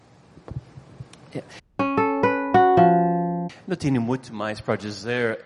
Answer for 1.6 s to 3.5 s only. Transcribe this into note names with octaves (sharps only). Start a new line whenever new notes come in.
C#4
A4
B4
F#4
F3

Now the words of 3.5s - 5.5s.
não tenho muito mais para dizer.